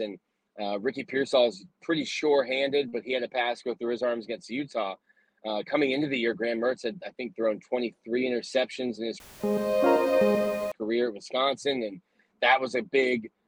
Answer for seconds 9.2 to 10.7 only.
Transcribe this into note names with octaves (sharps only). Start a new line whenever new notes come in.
G#3 C5 D#5
C#4 F4 A#4
G#3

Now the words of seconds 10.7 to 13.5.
career at Wisconsin, and that was a big